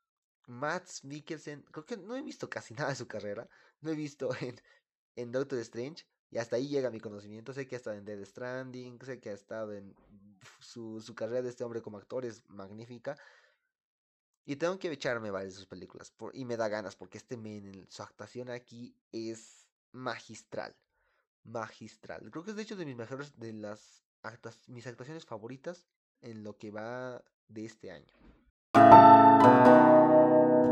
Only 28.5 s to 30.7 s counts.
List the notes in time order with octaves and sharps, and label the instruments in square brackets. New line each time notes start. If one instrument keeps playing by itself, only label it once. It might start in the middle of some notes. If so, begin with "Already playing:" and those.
[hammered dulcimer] A2 C#3 E5
[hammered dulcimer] A4 [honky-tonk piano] A5 E6
[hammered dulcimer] B2 B5
B2 D#3